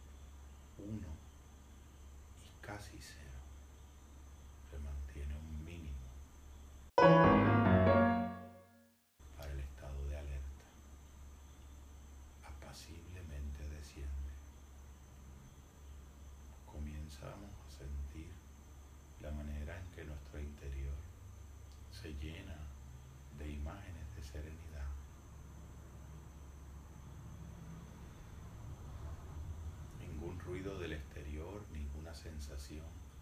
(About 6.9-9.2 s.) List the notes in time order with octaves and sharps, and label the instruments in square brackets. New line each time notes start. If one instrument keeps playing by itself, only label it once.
[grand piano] B4
E3 C#5
G#1
A#3
F#2
A#3 C#5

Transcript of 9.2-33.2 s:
Apaciblemente desciende. Comenzamos a sentir la manera en que nuestro interior se llena de imágenes de serenidad. Ningún ruido del exterior, ninguna sensación